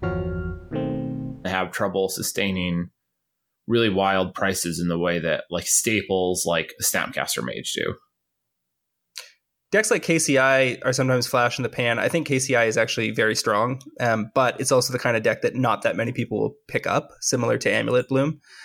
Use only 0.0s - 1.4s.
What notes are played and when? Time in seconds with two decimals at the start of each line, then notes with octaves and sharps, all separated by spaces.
0.02 G1 E2 F3 F#4 C#5 F6
0.71 B2 D#3 A3 C4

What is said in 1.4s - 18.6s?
to have trouble sustaining really wild prices in the way that like staples like snapcaster mage do decks like KCI are sometimes flash in the pan. I think KCI is actually very strong, um, but it's also the kind of deck that not that many people will pick up, similar to Amulet Bloom.